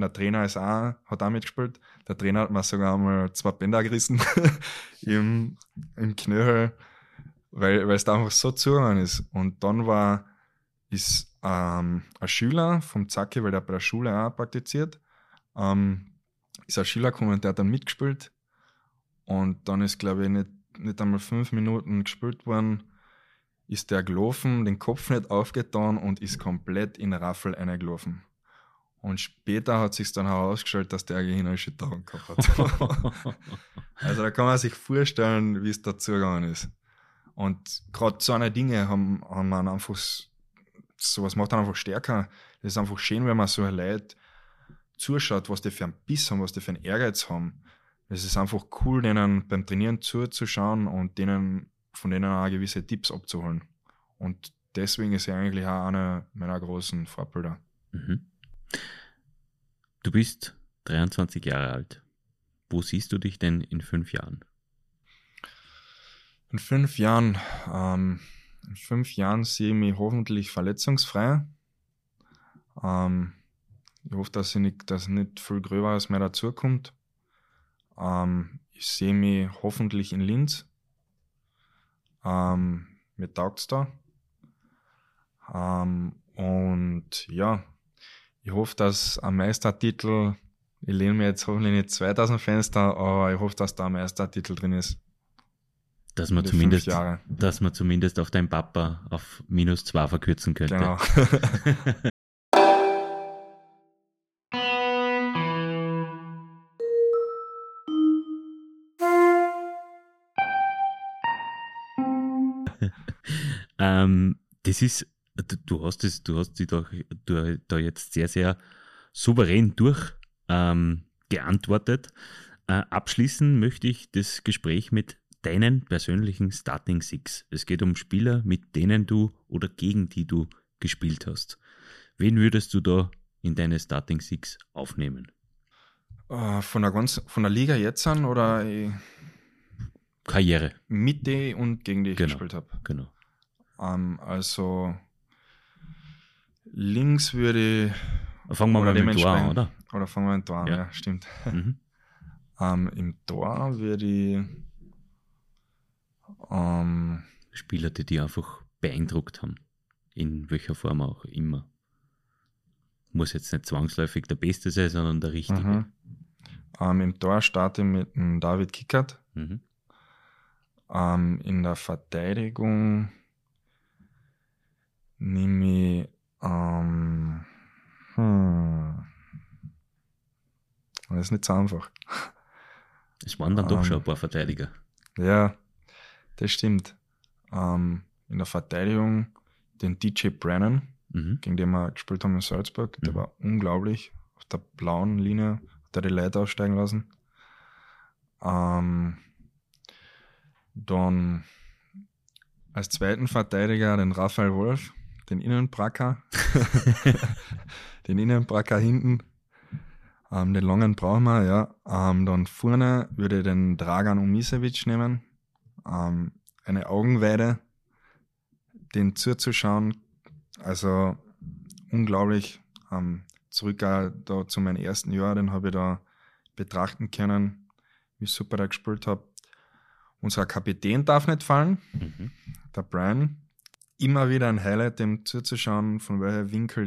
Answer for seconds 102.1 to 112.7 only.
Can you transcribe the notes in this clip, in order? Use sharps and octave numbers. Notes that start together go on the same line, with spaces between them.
E3 G3
B3
E3
A#4
E6
D#4
F4
G5
A#5
C4